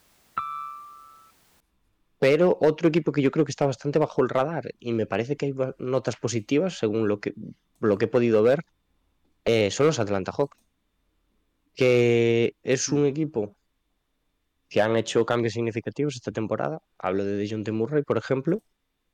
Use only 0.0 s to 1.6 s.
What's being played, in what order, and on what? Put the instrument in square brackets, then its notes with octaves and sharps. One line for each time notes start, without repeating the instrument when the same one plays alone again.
[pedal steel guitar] D6 E6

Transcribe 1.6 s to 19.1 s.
Pero otro equipo que yo creo que está bastante bajo el radar y me parece que hay notas positivas según lo que, lo que he podido ver, eh, son los Atlanta Hawks, que es un equipo que han hecho cambios significativos esta temporada. Hablo de DeJounte Murray, por ejemplo,